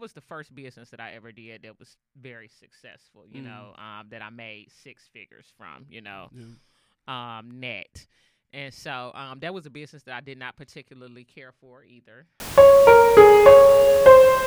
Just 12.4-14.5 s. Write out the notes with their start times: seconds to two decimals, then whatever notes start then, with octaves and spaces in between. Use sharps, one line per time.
12.58 C#5
12.87 A#4
13.17 G#4
13.46 C#5
14.06 C5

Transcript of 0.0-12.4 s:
was the first business that I ever did that was very successful. You Mm. know, um, that I made six figures from. You know, Yeah. um, net. And so um, that was a business that I did not particularly care for either.